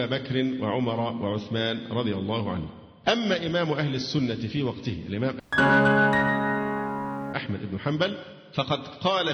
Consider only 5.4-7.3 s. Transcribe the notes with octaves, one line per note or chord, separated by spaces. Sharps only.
G#6
C#3 G#3 C#4 F#6
F#6
A#6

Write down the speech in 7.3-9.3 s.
أحمد بن حنبل فقد قال